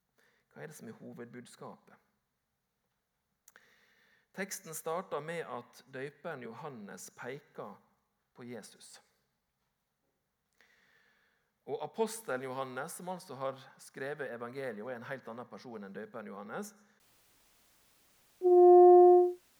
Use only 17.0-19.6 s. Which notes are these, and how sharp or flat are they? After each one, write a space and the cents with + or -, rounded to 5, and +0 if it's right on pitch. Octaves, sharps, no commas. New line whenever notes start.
F4 +35